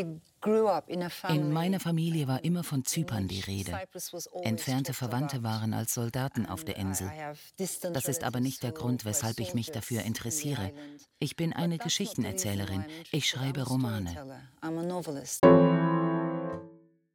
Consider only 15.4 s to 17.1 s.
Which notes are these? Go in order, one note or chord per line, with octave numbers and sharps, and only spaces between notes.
E3 F3 C4 E4 A4 C#5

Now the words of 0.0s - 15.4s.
in meiner Familie war immer von Zypern die Rede. Entfernte Verwandte waren als Soldaten auf der Insel. Das ist aber nicht der Grund, weshalb ich mich dafür interessiere. Ich bin eine Geschichtenerzählerin. Ich schreibe Romane.